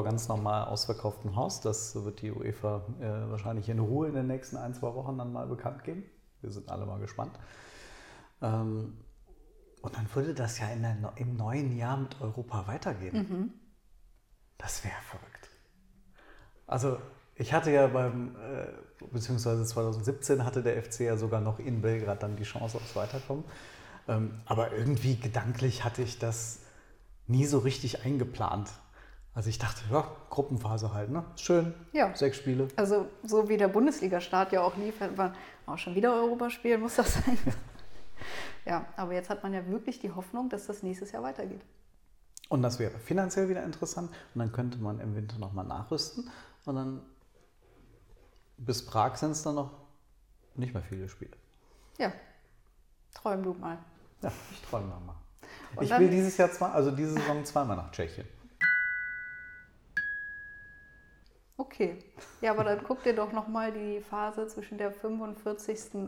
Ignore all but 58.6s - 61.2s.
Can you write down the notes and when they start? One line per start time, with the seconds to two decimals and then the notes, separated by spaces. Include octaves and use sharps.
58.61 F#6 G#6 B6
59.97 G#6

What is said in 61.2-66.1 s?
Okay. Ja, aber dann guck dir doch nochmal die Phase zwischen der 45.